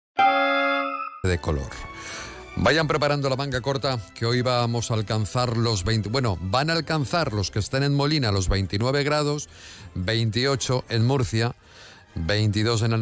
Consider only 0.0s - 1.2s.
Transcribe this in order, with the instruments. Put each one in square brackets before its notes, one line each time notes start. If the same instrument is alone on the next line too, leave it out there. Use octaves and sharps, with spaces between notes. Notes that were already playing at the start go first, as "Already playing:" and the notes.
[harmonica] C#4 [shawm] F5 [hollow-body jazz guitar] G5 [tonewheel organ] D#6 E6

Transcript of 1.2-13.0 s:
de color. Vayan preparando la manga corta, que hoy vamos a alcanzar los 20. Bueno, van a alcanzar los que estén en Molina los 29 grados, 28 en Murcia, 22 en el